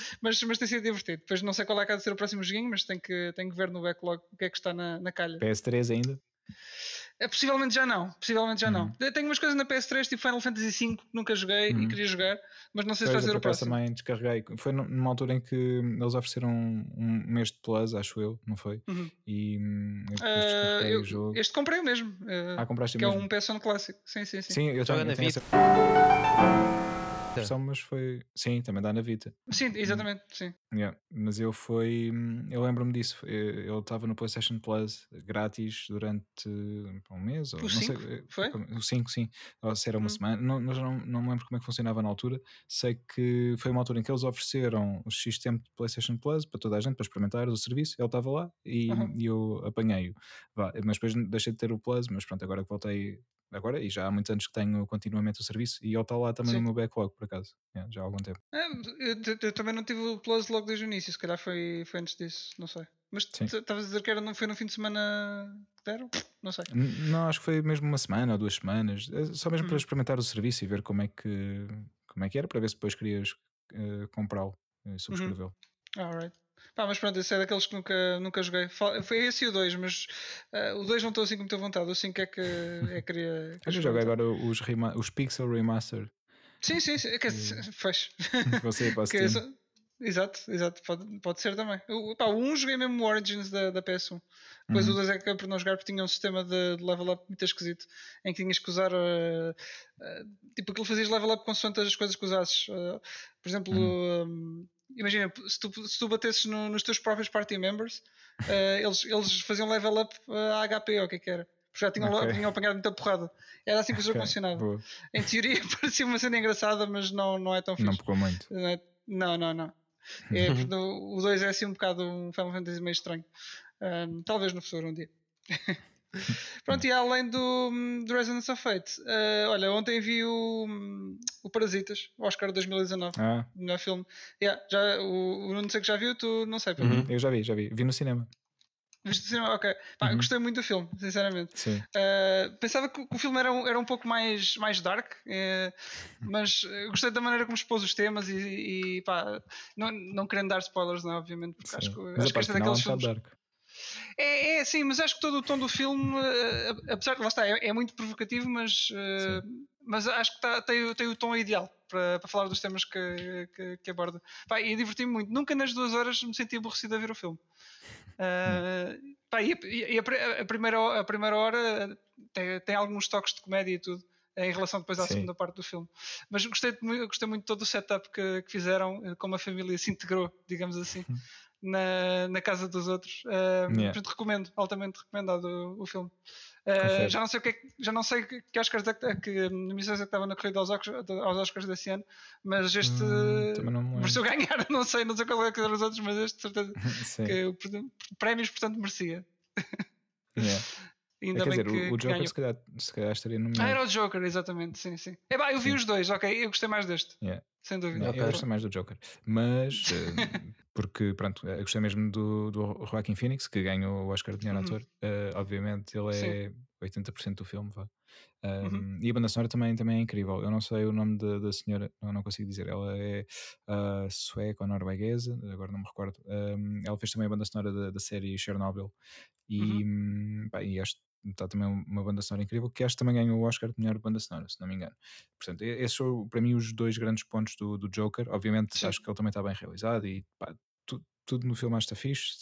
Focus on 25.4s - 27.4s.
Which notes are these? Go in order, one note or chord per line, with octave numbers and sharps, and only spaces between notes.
D2 C3 G3 F#4
F#4
A4
A4
F#5
G5
A5
A2 F#3 C4 E4 G5